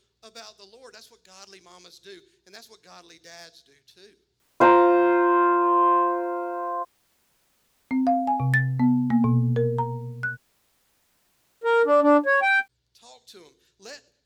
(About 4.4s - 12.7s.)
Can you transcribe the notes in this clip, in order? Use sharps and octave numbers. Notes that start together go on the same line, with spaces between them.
F4 C5 F5 A#5
C4
F5
G#5
C3
A6
B3
A#3
B2
A#4
A#5
F#6
A#4
D4
D4
C#5
G5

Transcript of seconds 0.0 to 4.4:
about the Lord. That's what godly mamas do, and that's what godly dads do too.